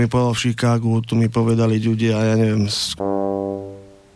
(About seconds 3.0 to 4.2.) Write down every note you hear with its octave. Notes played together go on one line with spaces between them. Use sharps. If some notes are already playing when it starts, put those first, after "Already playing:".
Already playing: G2